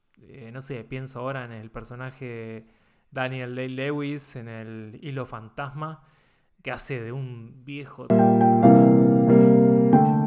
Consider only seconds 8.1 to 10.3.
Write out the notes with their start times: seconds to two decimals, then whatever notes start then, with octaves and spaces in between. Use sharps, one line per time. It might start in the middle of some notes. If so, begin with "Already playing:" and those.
Already playing: A#2 G3 A#3 E5
8.19 G5
8.41 G5
8.63 C3 E3 G3 A#3 F5
9.27 C3 G3 A#3
9.93 D3 A3 G5